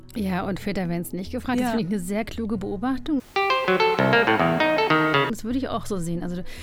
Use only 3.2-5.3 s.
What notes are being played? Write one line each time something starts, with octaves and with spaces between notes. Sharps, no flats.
G4
C5
F#3
A4
C2
A#3
A2
E2
D#4
A4
D#3
C#3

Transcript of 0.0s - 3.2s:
Ja, und Väter werden es nicht gefragt. Ja. Das finde ich eine sehr kluge Beobachtung.